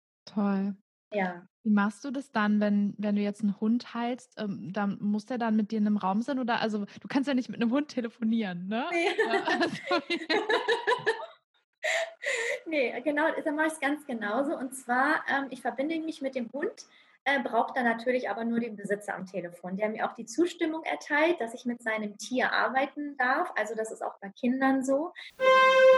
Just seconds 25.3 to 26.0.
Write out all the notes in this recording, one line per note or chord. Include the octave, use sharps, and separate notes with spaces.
C5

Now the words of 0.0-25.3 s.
Toll. Ja. Wie machst du das dann, wenn, wenn du jetzt einen Hund heilst? Ähm, dann muss der dann mit dir in einem Raum sein? Oder also du kannst ja nicht mit einem Hund telefonieren, ne? Nee, also, nee genau, dann mache ich es ganz genauso. Und zwar, ähm, ich verbinde mich mit dem Hund, äh, braucht dann natürlich aber nur den Besitzer am Telefon, der mir auch die Zustimmung erteilt, dass ich mit seinem Tier arbeiten darf. Also das ist auch bei Kindern so.